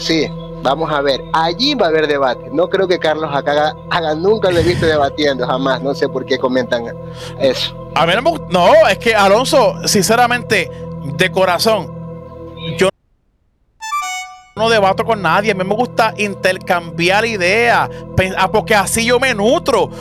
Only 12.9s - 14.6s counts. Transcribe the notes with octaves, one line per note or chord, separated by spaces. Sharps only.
A5
D6
F#5